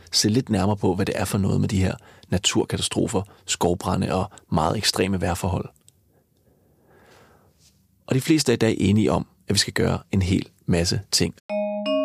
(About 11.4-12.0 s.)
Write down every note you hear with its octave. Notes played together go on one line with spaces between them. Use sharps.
G#3 D#5
C#4 D#5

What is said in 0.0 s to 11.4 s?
se lidt nærmere på, hvad det er for noget med de her naturkatastrofer, skovbrænde og meget ekstreme vejrforhold. Og de fleste er i dag enige om, at vi skal gøre en hel masse ting